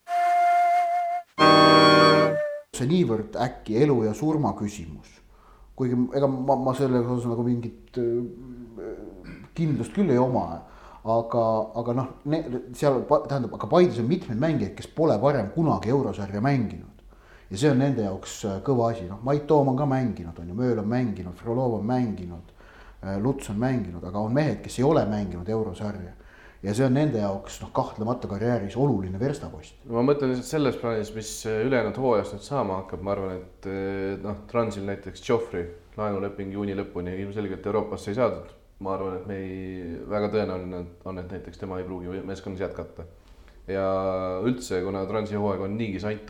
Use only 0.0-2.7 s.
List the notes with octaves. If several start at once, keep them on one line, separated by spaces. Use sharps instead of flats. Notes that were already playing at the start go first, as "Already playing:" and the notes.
F5
G2 B2 D#3 D5 C#6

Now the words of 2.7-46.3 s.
see niivõrd äkki elu ja surma küsimus. kuigi ega ma, ma selles osas nagu mingit kindlust küll ei oma. aga, aga noh, seal tähendab, aga Paides on mitmeid mängijaid, kes pole varem kunagi eurosarja mänginud. Ja see on nende jaoks kõva asi, noh, Mait Toom on ka mänginud, on ju, Mööl on mänginud, Frolov on mänginud Äh, Luts on mänginud, aga on mehed, kes ei ole mänginud eurosarja. ja see on nende jaoks noh, kahtlemata karjääris oluline verstapost. ma mõtlen lihtsalt selles plaanis, mis äh, ülejäänud hooajast nüüd saama hakkab, ma arvan, et äh, noh, Transil näiteks Joffrey laenuleping juuni lõpuni ilmselgelt Euroopasse ei saadud. ma arvan, et me ei, väga tõenäoline on, et näiteks tema ei pruugi meeskonnas jätkata ja üldse, kuna Transi hooaeg on niigi sant